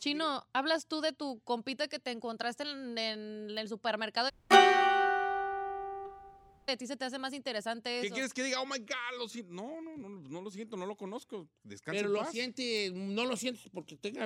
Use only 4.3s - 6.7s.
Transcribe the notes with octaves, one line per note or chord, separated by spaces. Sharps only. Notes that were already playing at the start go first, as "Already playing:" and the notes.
F#4 G4 F#5 G5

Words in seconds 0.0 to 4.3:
Chino, hablas tú de tu compita que te encontraste en, el supermercado